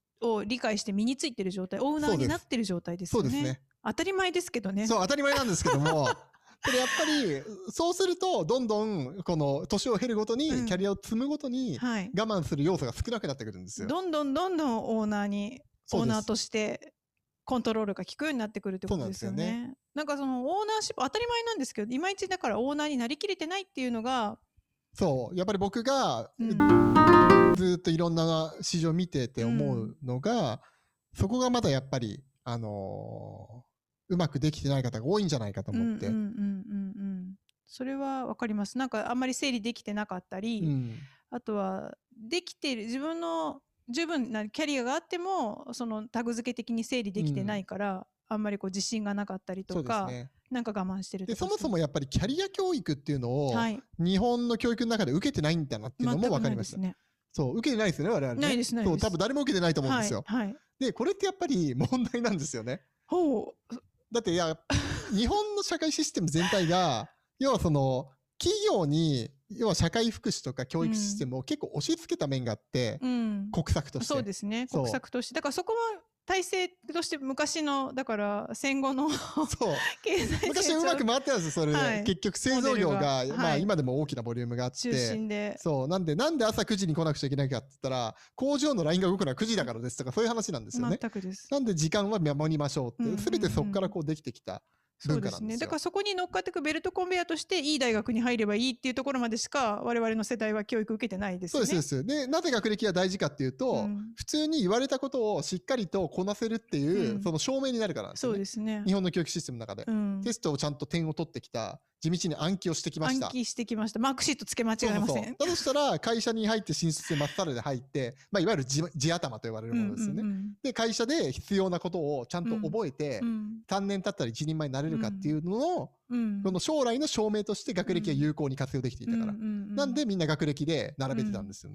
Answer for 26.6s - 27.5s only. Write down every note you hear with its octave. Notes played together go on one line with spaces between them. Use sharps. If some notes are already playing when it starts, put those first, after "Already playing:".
Already playing: G2 A#3 D4
A#2
G2 D#4
F4
D#4
F3
G4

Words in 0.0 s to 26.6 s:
を理解して身についてる状態オーナーになってる状態ですよね。そうです。ね。当たり前ですけどね。そう、当たり前なんですけども、これやっぱり、そうすると、どんどん、この、年を経るごとに、うん。キャリアを積むごとに、はい。我慢する要素が少なくなってくるんですよ。どんどんどんどんオーナーにオーナーとしてコントロールが効くようになってくるってことですよね。そうなんかそのオーナーシップ当たり前なんですけどいまいちだからオーナーになりきれてないっていうのがそう。やっぱり僕がうん。